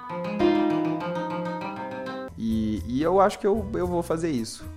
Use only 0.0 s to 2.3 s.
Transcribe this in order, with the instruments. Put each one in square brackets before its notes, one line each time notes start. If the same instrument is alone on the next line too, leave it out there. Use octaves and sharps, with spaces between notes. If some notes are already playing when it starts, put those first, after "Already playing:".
Already playing: [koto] B3
F3
G#3
[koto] G3 [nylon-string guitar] D#4 F4
[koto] G3
E3
E3
F3
D#4
F3
D#4
G3
C3
C3
C4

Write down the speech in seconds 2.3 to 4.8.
E, e, eu acho que eu, eu vou fazer isso.